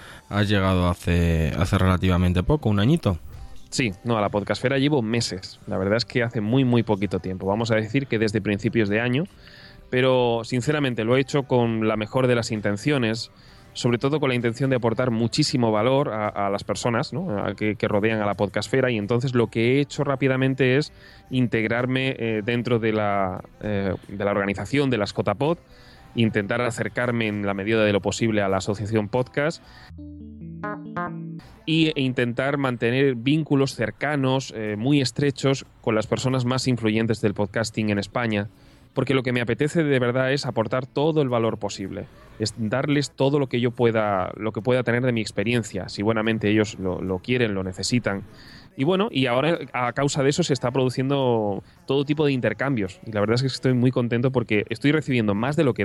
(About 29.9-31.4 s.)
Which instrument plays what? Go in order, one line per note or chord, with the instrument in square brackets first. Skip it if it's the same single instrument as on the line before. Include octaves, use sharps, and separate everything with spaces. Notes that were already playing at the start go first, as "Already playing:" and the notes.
Already playing: [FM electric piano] E2
D4
A3
E3
[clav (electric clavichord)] G#3 [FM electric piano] D4
[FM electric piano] A3
[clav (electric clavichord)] F3
[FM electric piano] E3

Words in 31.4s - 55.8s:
e intentar mantener vínculos cercanos, eh, muy estrechos, con las personas más influyentes del podcasting en España, porque lo que me apetece de verdad es aportar todo el valor posible, es darles todo lo que yo pueda, lo que pueda tener de mi experiencia, si buenamente ellos lo, lo quieren, lo necesitan. Y bueno, y ahora a causa de eso se está produciendo todo tipo de intercambios. Y la verdad es que estoy muy contento porque estoy recibiendo más de lo que